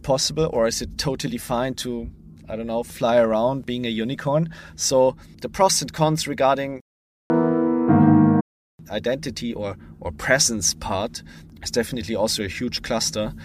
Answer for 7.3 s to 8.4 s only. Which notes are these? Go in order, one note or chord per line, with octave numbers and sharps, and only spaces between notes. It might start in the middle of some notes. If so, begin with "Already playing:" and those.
Already playing: E3 B3 E4 A#4
G#2 D#3 A#3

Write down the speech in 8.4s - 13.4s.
identity or, or presence part it's definitely also a huge cluster